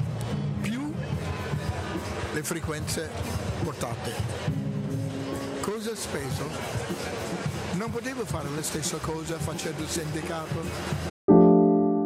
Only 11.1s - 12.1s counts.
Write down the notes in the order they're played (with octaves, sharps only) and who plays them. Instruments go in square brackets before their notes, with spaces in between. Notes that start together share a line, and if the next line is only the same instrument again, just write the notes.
[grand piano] F3 A3 D4 G4